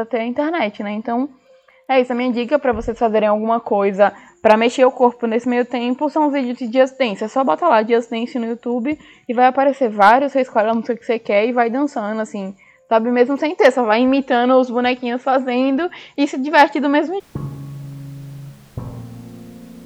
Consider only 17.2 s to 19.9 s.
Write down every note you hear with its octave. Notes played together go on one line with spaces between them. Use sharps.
C#3 E3 G#3 C#4
A#2 F3 A3 C4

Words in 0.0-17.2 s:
ter a internet, né? Então, é isso. A minha dica para vocês fazerem alguma coisa para mexer o corpo nesse meio tempo são os vídeos de Just Dance. É só botar lá Just Dance no YouTube e vai aparecer vários. Você escolhe a música que você quer e vai dançando, assim. Sabe, mesmo sem ter, só vai imitando os bonequinhos fazendo e se diverte do mesmo